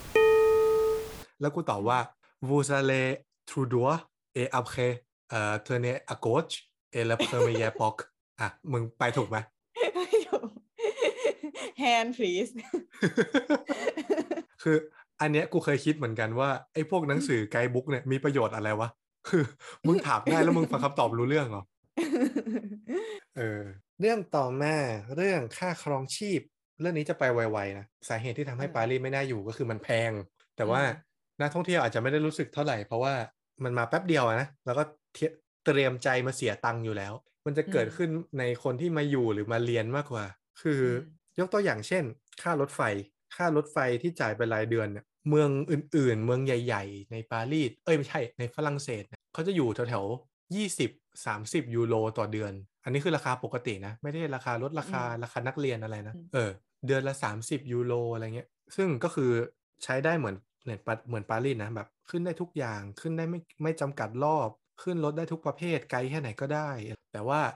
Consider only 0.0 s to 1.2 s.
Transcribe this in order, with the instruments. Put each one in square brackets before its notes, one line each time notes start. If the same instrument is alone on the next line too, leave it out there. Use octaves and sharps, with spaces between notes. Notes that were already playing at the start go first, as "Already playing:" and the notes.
[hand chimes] A4